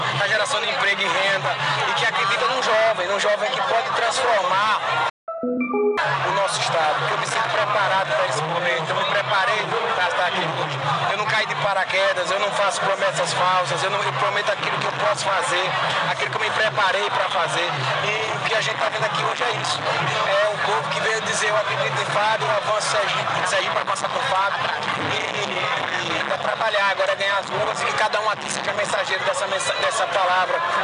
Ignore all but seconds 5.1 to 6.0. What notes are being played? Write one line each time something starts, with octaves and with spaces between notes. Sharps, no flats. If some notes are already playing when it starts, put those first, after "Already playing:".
E5
B3
D6
G#4